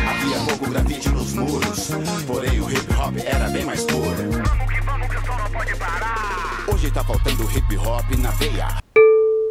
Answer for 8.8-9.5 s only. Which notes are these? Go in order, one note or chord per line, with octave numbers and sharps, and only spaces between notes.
A4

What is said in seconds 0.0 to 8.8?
Havia pouco grafite nos muros, porém o hip hop era bem mais puro. Hoje tá faltando hip hop na veia.